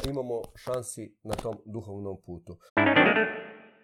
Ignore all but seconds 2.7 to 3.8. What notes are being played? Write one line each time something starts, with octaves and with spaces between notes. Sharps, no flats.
G#2 D4 E4
C#4 D#4
D#3 F#3 C4 D4
G#3 A#3
A3